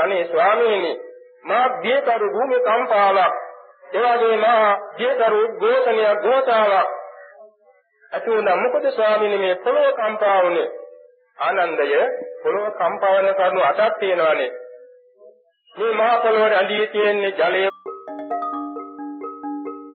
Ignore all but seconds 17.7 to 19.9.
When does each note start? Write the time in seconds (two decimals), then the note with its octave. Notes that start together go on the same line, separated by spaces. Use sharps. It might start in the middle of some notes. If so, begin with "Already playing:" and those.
Already playing: D6
17.86 G4 A#4
18.08 D4 D#5
18.19 D#5
18.30 G4 A#4 F5
18.42 D#6
18.53 D4 D6
18.76 G4 A#4
18.98 D4
19.21 G4 A#4
19.43 D4
19.65 G4 A#4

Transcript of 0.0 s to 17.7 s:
අනේ ස්වාමීනි මා බියකරු භූමි කම්පාවක් එවාගේ මා බියකරු ගෝතනිය ගෝතාවක් ඇති වුණා මොකද ස්වාමීනි මේ පොළොව කම්පා වුනේ ආනන්දය පොළොව කම්පා වෙන කරුණු අටක් තියෙනවානේ මේ මහ පොළොව රැඳී තියෙන්නේ ජලයේ